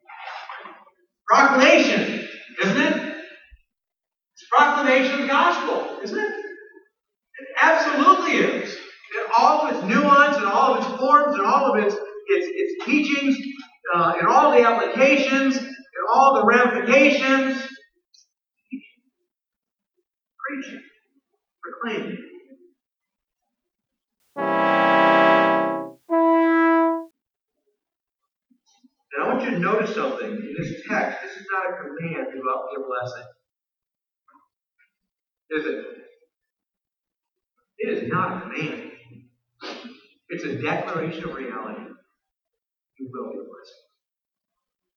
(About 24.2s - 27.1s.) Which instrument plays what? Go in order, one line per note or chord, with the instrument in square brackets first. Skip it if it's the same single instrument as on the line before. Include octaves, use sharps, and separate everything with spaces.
[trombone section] C3 E3 G3 A#3 C#4 E4
E4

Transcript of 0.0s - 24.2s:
Proclamation, isn't it? It's proclamation of the gospel, isn't it? It absolutely is. In all of its nuance, and all of its forms, and all of its its, its teachings, uh, in all the applications, and all the ramifications. Preaching, proclaiming.